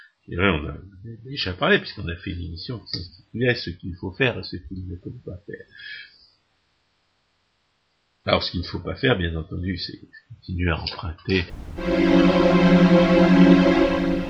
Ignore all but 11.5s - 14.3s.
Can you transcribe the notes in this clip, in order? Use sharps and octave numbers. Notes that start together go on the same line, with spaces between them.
F3 F#3 C#4 E4 C5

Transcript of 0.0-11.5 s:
on a déjà parlé, puisqu'on a fait une émission qui s'intitulait Ce qu'il faut faire et ce qu'il ne faut pas faire. Alors, ce qu'il ne faut pas faire, bien entendu, c'est continuer à emprunter.